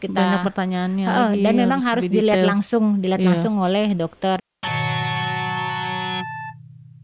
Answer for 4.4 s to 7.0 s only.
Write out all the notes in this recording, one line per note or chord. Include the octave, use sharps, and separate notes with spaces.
G#2 B2 D#3 F#3 F#4 A5